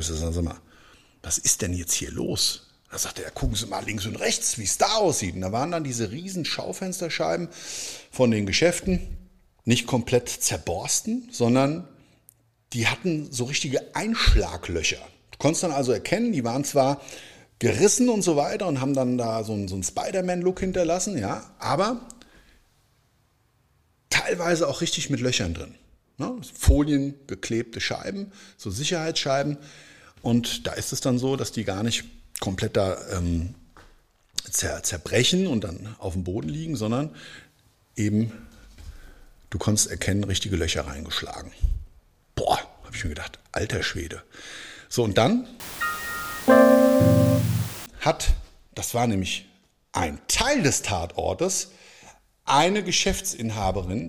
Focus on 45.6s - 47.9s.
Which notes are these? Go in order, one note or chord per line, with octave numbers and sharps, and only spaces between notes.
D#6 F6 A#6
A#3 C4 C5 D5 E5
G2 A#2 E3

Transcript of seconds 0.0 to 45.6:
ich gesagt, sag mal, was ist denn jetzt hier los? Da sagte er, gucken Sie mal links und rechts, wie es da aussieht. Und da waren dann diese riesen Schaufensterscheiben von den Geschäften, nicht komplett zerborsten, sondern die hatten so richtige Einschlaglöcher. Du konntest dann also erkennen, die waren zwar gerissen und so weiter und haben dann da so einen, so einen Spider-Man-Look hinterlassen, ja, aber teilweise auch richtig mit Löchern drin. Ne? Folien geklebte Scheiben, so Sicherheitsscheiben. Und da ist es dann so, dass die gar nicht komplett da ähm, zer zerbrechen und dann auf dem Boden liegen, sondern eben, du konntest erkennen, richtige Löcher reingeschlagen. Boah, habe ich mir gedacht, alter Schwede. So, und dann